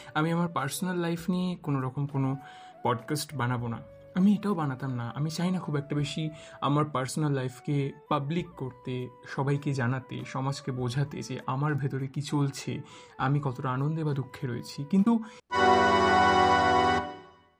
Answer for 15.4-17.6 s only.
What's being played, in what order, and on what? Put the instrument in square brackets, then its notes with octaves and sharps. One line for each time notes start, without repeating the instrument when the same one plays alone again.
[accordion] E2 G2 G3 F#4 F#5 B5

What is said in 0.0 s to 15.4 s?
আমি আমার পার্সোনাল লাইফ নিয়ে কোনো রকম কোনো পডকাস্ট বানাবো না। আমি এটাও বানাতাম না। আমি চাই না খুব একটা বেশি আমার পার্সোনাল লাইফকে পাবলিক করতে, সবাইকে জানাতে, সমাজকে বোঝাতে যে আমার ভেতরে কি চলছে, আমি কতটা আনন্দে বা দুঃখে রয়েছি। কিন্তু